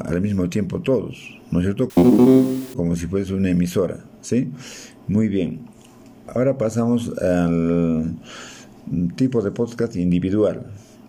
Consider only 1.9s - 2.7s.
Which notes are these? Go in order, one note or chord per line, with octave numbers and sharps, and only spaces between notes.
F2
B2
G#2
B2
C3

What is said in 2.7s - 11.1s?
Como si fuese una emisora, ¿sí? Muy bien. Ahora pasamos al tipo de podcast individual.